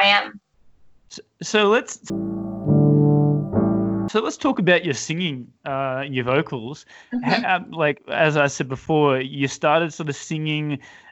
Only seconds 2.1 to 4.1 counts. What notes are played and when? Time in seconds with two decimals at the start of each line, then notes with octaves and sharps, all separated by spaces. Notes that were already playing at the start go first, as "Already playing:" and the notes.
Already playing: A1 A2 G3
2.67 A1 A2 D3 G3
3.52 A1 A2 G3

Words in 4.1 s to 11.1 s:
so let's talk about your singing, uh, your vocals. Mhm. Ha- um, like as I said before, you started sort of singing